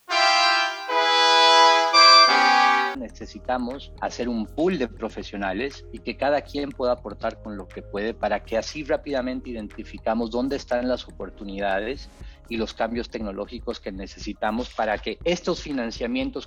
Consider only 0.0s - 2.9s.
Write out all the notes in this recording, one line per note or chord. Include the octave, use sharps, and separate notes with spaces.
E4 F4 G4 E5 F5 G5
E4 G#4 B4
E4 C5 D6
B3 C#4 G4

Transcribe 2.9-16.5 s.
necesitamos hacer un pool de profesionales y que cada quien pueda aportar con lo que puede para que así rápidamente identificamos dónde están las oportunidades y los cambios tecnológicos que necesitamos para que estos financiamientos